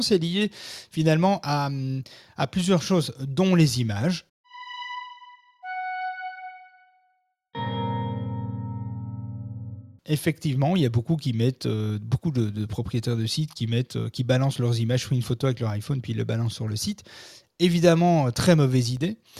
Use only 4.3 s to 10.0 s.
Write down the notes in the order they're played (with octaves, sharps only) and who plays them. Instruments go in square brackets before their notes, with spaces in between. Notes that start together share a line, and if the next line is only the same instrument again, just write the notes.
[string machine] B5
[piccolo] F#5
[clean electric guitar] G2 A#2 C#3 C4 A#4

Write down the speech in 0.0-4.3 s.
C'est lié finalement à, plusieurs choses, dont les images.